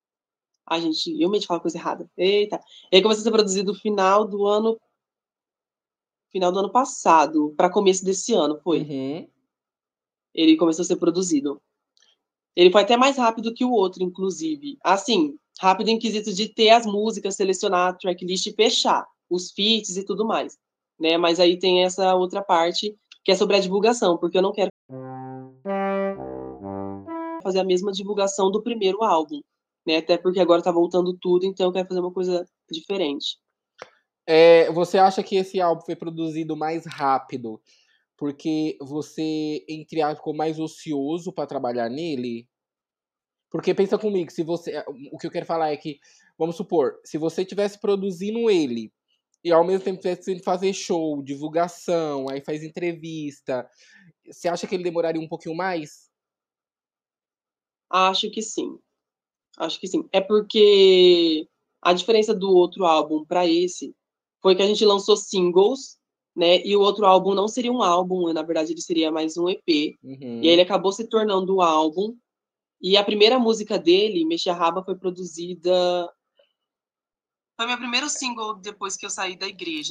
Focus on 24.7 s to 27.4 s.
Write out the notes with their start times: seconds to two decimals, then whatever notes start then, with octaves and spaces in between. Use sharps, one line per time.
24.90 C3
25.66 G3
26.15 C2
26.59 G2
27.06 E4